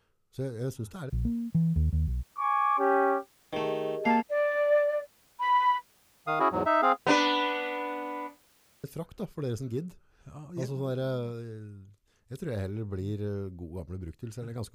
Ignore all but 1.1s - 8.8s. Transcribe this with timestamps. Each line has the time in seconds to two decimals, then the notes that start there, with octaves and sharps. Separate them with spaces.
1.12 A#1
1.25 A#3
1.55 E3
1.76 D#2
1.92 D#2
2.07 B1
2.39 G#5 C#6 D6
2.78 C#4 G4
3.53 D#3 A3 G4 G#4 D#5
4.05 A#3 F5 A5
4.29 D5
5.40 B5
6.27 D#3 F5 D#6
6.40 C#4 E4 F#4 G#4
6.52 E2 G#2 F#3
6.66 D#4 E5
6.82 C4 G#4 F5
7.07 B3 D4 B4